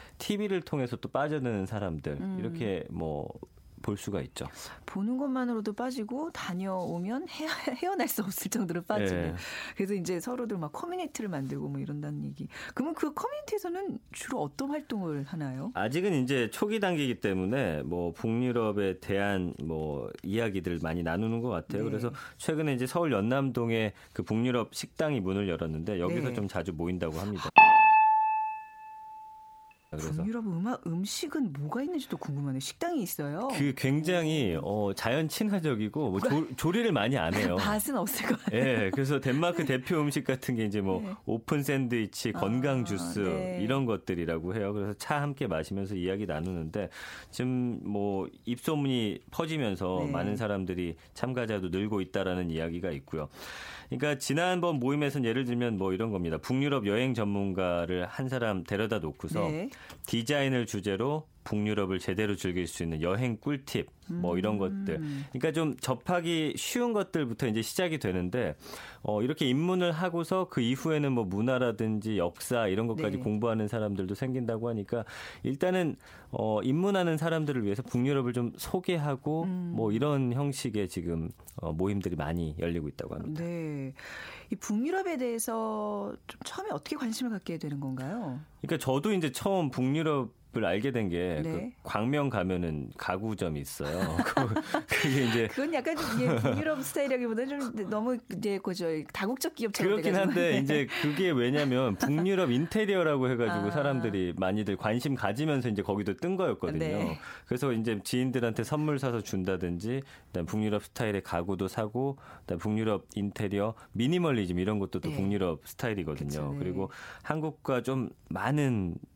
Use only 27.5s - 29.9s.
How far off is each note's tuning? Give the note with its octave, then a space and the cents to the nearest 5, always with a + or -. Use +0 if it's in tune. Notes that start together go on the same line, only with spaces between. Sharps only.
A5 -15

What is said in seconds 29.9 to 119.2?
아, 그래서 북유럽 음악 음식은 뭐가 있는지도 궁금하네요. 식당이 있어요. 그 굉장히 어, 자연 친화적이고 뭐 조, 조리를 많이 안 해요. 맛은 없을 것 같아요. 예, 그래서 덴마크 대표 음식 같은 게 이제 뭐 네. 오픈 샌드위치, 건강 아, 주스 네. 이런 것들이라고 해요. 그래서 차 함께 마시면서 이야기 나누는데 지금 뭐 입소문이 퍼지면서 네. 많은 사람들이 참가자도 늘고 있다라는 이야기가 있고요. 그러니까 지난번 모임에서는 예를 들면 뭐 이런 겁니다. 북유럽 여행 전문가를 한 사람 데려다 놓고서 네. 디자인을 주제로 북유럽을 제대로 즐길 수 있는 여행 꿀팁 뭐 이런 음. 것들. 그러니까 좀 접하기 쉬운 것들부터 이제 시작이 되는데 어 이렇게 입문을 하고서 그 이후에는 뭐 문화라든지 역사 이런 것까지 네. 공부하는 사람들도 생긴다고 하니까 일단은 어 입문하는 사람들을 위해서 북유럽을 좀 소개하고 음. 뭐 이런 형식의 지금 어 모임들이 많이 열리고 있다고 합니다. 네. 이 북유럽에 대해서 좀 처음에 어떻게 관심을 갖게 되는 건가요? 그러니까 저도 이제 처음 북유럽 을 알게 된게 그 네. 그 광명 가면은 가구점이 있어요. 그게 이제 그건 약간 북유럽 스타일이라기보다는 좀 너무 이제 그저 다국적 기업처럼 그렇긴 한데 네. 이제 그게 왜냐면 북유럽 인테리어라고 해가지고 아. 사람들이 많이들 관심 가지면서 이제 거기도 뜬 거였거든요. 네. 그래서 이제 지인들한테 선물 사서 준다든지 그다음 북유럽 스타일의 가구도 사고 그다음 북유럽 인테리어 미니멀리즘 이런 것도 또 네. 북유럽 스타일이거든요. 그쵸, 네. 그리고 한국과 좀 많은